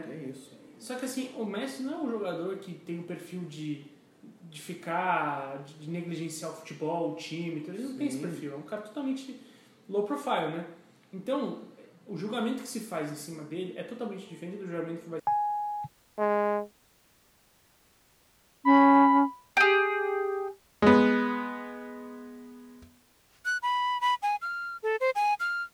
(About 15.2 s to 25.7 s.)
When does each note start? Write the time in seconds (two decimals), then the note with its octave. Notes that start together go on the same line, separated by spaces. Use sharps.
15.27 G#5
16.18 G#3
18.65 C#4 B5
19.57 G4 G#4
20.82 G#3 B3
23.45 F#6
23.62 B5
24.01 B5
24.22 G#5
24.42 F6
24.83 A4
25.01 C5
25.15 G#5
25.40 F6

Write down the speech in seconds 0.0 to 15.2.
tem isso. Só que assim, o Messi não é um jogador que tem o um perfil de, de ficar, de, negligenciar o futebol, o time, então ele não Sim. tem esse perfil, é um cara totalmente low profile, né? Então, o julgamento que se faz em cima dele é totalmente diferente do julgamento que vai